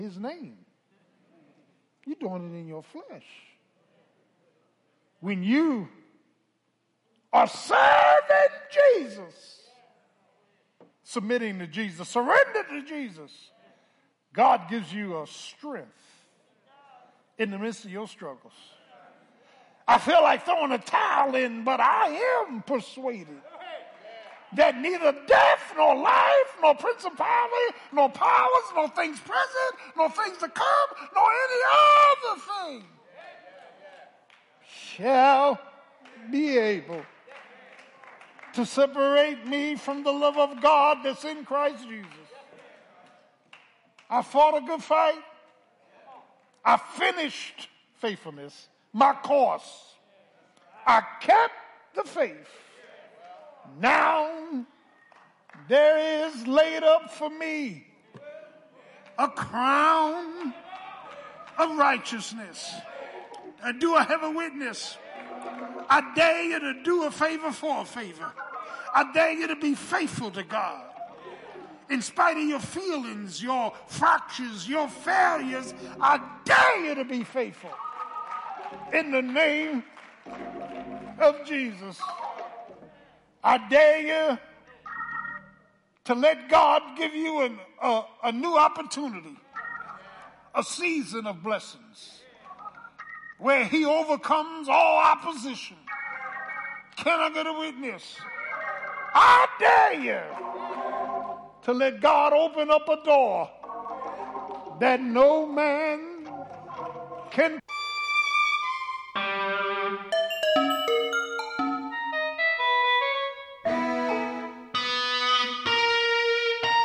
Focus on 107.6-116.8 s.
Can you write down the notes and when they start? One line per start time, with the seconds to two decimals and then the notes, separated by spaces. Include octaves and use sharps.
107.70 D6
108.63 C6
109.16 G3
110.12 E5
110.30 F7
110.43 D#5
110.56 C#4
110.70 F#7
110.88 A#4
111.13 F6
111.39 A5
111.59 C#4
111.92 A#5
112.13 D#5
112.38 E5
112.59 B4
112.83 B4
113.01 C#5
113.14 C#5
113.65 B3 E4 E5
114.09 A4 G#5 A#5
114.75 B3
115.67 A#4
116.64 A#5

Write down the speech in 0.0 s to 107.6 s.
his name. You're doing it in your flesh. When you are serving Jesus, submitting to Jesus, surrender to Jesus, God gives you a strength in the midst of your struggles. I feel like throwing a towel in, but I am persuaded that neither death, nor life, nor principality, nor powers, nor things present, nor things to come, nor any other thing shall be able to separate me from the love of God that's in Christ Jesus. I fought a good fight. I finished faithfulness, my course. I kept the faith. Now there is laid up for me a crown of righteousness. And do I have a witness? I dare you to do a favor for a favor. I dare you to be faithful to God. in spite of your feelings, your fractures, your failures, I dare you to be faithful. In the name of Jesus. I dare you to let God give you an, a, a new opportunity, a season of blessings where He overcomes all opposition. Can I get a witness? I dare you to let God open up a door that no man can